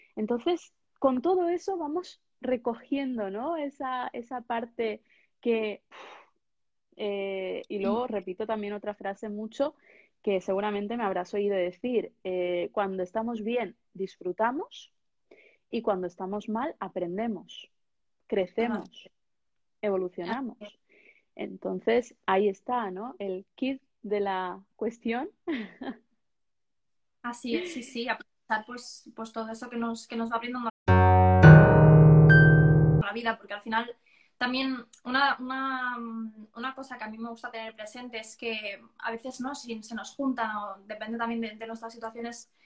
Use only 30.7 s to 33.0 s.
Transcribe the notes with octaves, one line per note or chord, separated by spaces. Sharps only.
F#2
D#1 C#2 D#3 F4 F#6
G6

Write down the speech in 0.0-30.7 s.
Entonces, con todo eso vamos recogiendo, ¿no? Esa, esa parte que... Eh, y luego repito también otra frase mucho que seguramente me habrás oído decir, eh, cuando estamos bien disfrutamos y cuando estamos mal aprendemos, crecemos, evolucionamos. Entonces, ahí está, ¿no? El kit de la cuestión. Así es, sí, sí, aprovechar pues, pues todo eso que nos, que nos va brindando